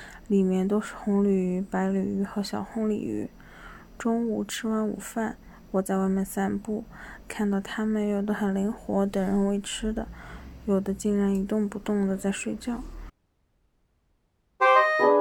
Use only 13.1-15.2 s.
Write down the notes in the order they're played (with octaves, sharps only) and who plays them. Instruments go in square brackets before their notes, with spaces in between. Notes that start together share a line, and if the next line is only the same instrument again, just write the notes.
[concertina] G4 C5
D#5
[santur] D4 G#4 B4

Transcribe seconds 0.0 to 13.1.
里面都是红鲤鱼、白鲤鱼和小红鲤鱼。中午吃完午饭，我在外面散步，看到它们有的很灵活，等人喂吃的；有的竟然一动不动的在睡觉。